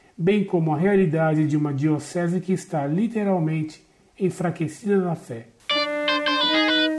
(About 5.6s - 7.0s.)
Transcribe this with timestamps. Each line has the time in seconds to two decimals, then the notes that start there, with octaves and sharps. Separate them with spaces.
5.71 D4 D5
6.09 C5
6.28 C5
6.41 B4
6.46 D#4
6.54 G#4
6.68 B4